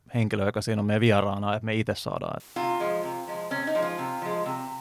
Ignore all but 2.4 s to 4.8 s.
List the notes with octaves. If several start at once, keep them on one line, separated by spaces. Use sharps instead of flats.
C3 F4
F3 G#3
C3
F3 G#3
C3 C#4
D#4
F3 G#3
F4
C3
F3 G#3
C3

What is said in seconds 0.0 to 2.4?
henkilö, joka siinä on meidän vieraana, että me itse saadaan.